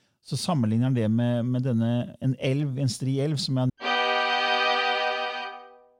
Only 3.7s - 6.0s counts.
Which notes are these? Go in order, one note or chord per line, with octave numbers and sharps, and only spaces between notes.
B3 G4 D#5 G6